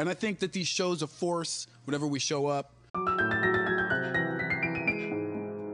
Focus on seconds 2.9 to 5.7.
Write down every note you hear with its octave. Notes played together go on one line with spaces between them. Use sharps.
F#3 D6
E6
A2 G6
A6
F#3 A#6
A6
F#3 G#6
G6
C3 F#6
E3 A#6
E3 B6
C7
E3 D7
D#7
G#3 D7
G#2
G#3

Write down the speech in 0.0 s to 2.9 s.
And I think that these shows of force, whenever we show up